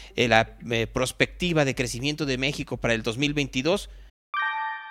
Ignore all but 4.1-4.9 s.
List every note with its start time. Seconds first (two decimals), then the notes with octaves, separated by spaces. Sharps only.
4.34 D6
4.37 G6
4.39 A#6
4.42 A5